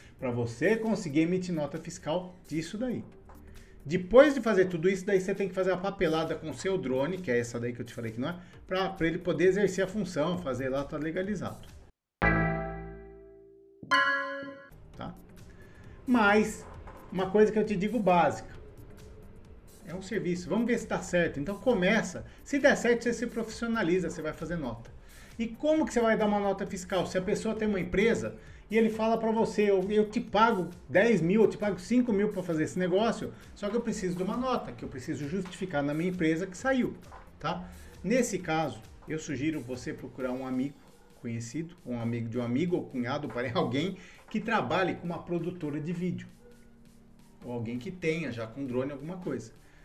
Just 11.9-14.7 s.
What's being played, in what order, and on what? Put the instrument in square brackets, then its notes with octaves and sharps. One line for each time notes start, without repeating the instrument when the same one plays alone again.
[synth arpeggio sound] A1 [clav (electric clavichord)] E4 G4
[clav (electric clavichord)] C#4 [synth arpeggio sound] C6 F#6